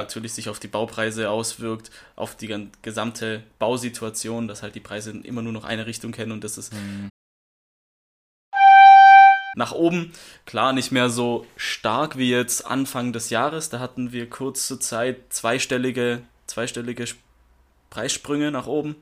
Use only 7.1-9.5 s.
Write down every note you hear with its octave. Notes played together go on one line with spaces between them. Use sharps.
G5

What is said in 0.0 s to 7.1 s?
natürlich sich auf die Baupreise auswirkt, auf die gesamte Bausituation, dass halt die Preise immer nur noch eine Richtung kennen und das ist Mhm.